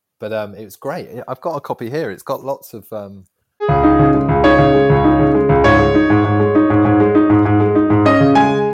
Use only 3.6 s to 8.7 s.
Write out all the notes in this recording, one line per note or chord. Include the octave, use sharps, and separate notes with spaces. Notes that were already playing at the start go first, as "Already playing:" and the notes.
Already playing: G#4
C#2
D#4
C#3
G#3
C#2
D#4 C#5
C#3
G#3
C#2
D#4
C#3
G#3
C#2
G#2 C#5
G#3
D#4
G#2
G#2
G#3
D#4
G#2
G#2
G#3
D#4
G#2
G#2
G#3
D#4
G#2
C#4 D#5
C#3
G#3 G#5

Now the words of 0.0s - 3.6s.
But um, it was great. I've got a copy here. It's got lots of um,